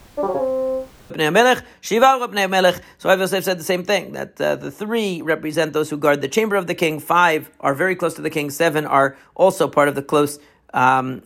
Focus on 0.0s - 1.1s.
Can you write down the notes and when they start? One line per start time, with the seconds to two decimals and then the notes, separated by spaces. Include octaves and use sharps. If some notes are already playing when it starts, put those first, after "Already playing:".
0.17 D4
0.23 G3
0.28 F#3
0.34 C#3
0.39 C4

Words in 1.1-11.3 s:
Pnei Shiva Pnei. So Rav Yosef said the same thing, that uh, the three represent those who guard the chamber of the king, five are very close to the king, seven are also part of the close um,